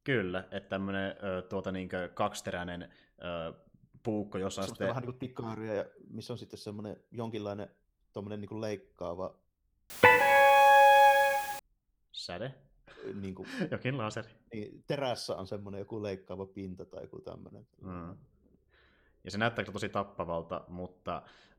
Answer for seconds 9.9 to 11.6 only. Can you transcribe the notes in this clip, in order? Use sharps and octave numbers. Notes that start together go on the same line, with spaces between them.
B4 A5 B5
C#5 G#5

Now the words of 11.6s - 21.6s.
Säde? Niin kuin, Jokin laseri. Niin, terässä on semmoinen joku leikkaava pinta tai joku tämmöinen. Mm. Ja se näyttää tosi tappavalta, mutta...